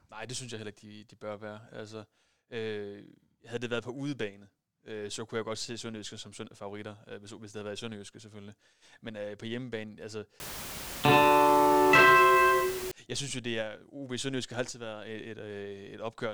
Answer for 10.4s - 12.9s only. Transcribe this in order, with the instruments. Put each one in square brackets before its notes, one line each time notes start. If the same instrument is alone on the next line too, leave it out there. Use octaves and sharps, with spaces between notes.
[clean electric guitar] D3 [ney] F#4
[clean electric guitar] C5 E5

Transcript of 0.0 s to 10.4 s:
Nej, det synes jeg heller ikke, de, de bør være. Altså, øh, havde det været på udebane, øh, så kunne jeg godt se Sønderjyske som favoritter, øh, hvis, hvis det havde været i Sønderjyske selvfølgelig. Men øh, på hjemmebane, altså,